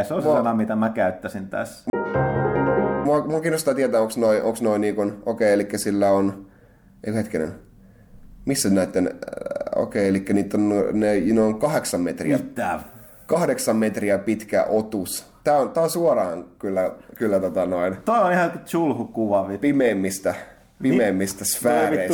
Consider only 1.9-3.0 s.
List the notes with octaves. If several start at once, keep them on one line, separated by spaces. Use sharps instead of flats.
G#3 A#4
C#2 C5
C#2 A#4
G#4
C#3 A#4
C5
G#3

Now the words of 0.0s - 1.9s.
Joo, Se on se mua- sana, mitä mä käyttäisin tässä.